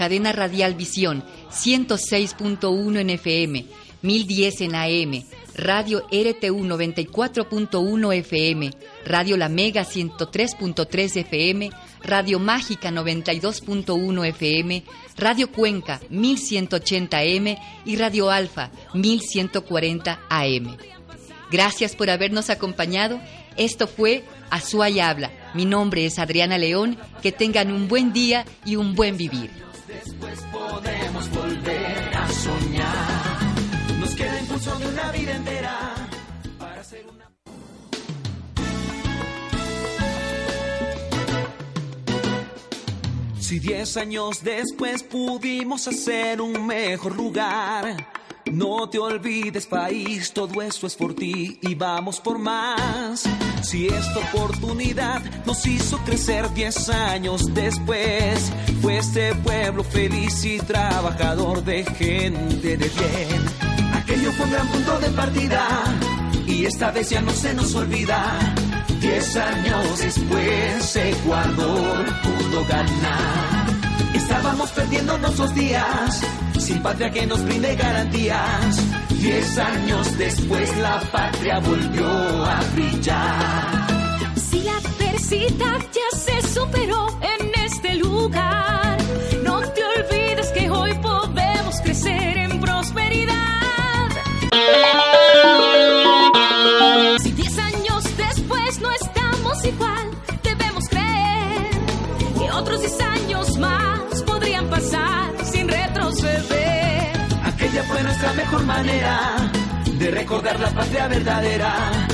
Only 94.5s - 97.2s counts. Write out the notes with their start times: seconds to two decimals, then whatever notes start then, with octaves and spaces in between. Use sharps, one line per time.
94.52 A#3 A#4
94.68 D5
94.73 C#4
94.84 A5
94.93 D4
94.99 A5
95.13 E4 D5
95.28 D5
95.34 D4
95.44 E4
95.54 C#4
95.59 A#4
95.74 D5
95.89 A#4
96.05 F4
96.20 F4
96.34 A#3 A#4
96.51 A#4
96.65 A#4
96.80 C#4
96.96 A#4